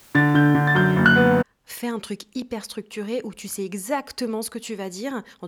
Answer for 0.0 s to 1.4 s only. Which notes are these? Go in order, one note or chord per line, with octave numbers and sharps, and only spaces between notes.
D3 A6
D3 G6
D3
A6
F#2 G6
F#1
F#6
B3